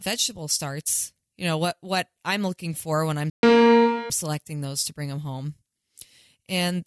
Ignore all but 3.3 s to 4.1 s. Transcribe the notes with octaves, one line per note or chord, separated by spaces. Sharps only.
A#3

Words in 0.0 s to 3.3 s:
vegetable starts. You know, what, what I'm looking for when I'm